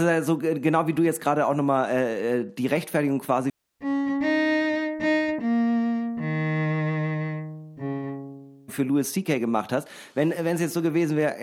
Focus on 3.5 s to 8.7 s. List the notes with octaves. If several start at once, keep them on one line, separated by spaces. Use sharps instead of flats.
C#4
D#4
D#4
A#3
D#3
C#3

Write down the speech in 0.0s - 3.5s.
ist ja so äh, genau wie du jetzt gerade auch nochmal äh, äh, die Rechtfertigung quasi